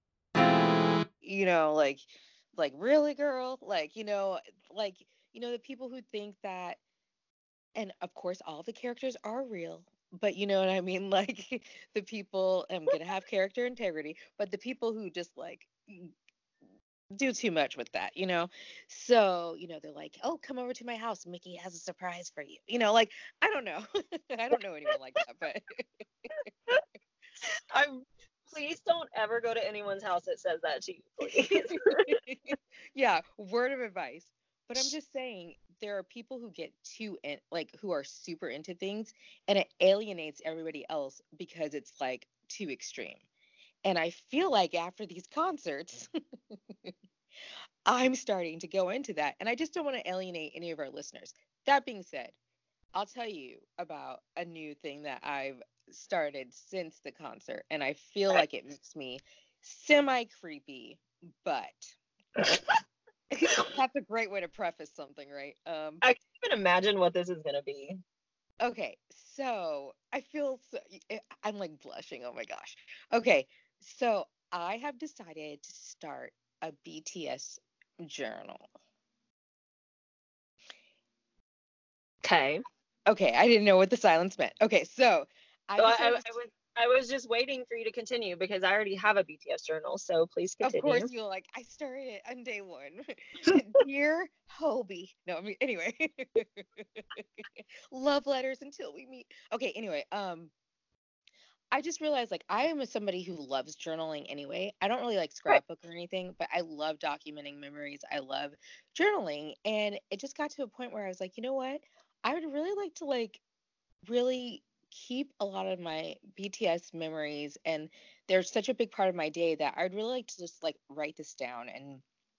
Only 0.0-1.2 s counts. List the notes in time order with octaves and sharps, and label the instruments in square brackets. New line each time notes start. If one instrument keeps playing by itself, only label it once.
[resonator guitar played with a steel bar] B2 A3 C4 F4 [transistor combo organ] E3 G#3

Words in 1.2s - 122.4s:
You know, like like really girl? Like, you know, like, you know, the people who think that and of course all the characters are real but you know what I mean? Like the people, um, I'm gonna have character integrity, but the people who just like do too much with that, you know? So, you know, they're like, oh, come over to my house. Mickey has a surprise for you. You know, like, I don't know. I don't know anyone like that, but. I'm. Please don't ever go to anyone's house that says that to you, please. yeah, word of advice. But I'm just saying, there are people who get too in, like who are super into things, and it alienates everybody else because it's like too extreme. And I feel like after these concerts, I'm starting to go into that, and I just don't want to alienate any of our listeners. That being said, I'll tell you about a new thing that I've started since the concert, and I feel like it makes me semi creepy, but That's a great way to preface something, right? Um, I can't even imagine what this is gonna be. Okay, so I feel so, eh, I'm like blushing. Oh my gosh. Okay, so I have decided to start a BTS journal. Okay. Okay, I didn't know what the silence meant. Okay, so I, so I, I, I was I was just waiting for you to continue because I already have a BTS journal, so please continue. Of course, you're like, I started it on day one. Dear Hobi. No, I mean, anyway. Love letters until we meet. Okay, anyway, um, I just realized like I am somebody who loves journaling anyway. I don't really like scrapbook or anything, but I love documenting memories. I love journaling. And it just got to a point where I was like, you know what? I would really like to like really keep a lot of my BTS memories and they're such a big part of my day that I'd really like to just like write this down and